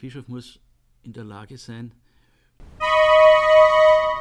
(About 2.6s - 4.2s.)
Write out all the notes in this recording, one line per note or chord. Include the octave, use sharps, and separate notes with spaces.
D#5 B5 C#6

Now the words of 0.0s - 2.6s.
Bischof muss in der Lage sein,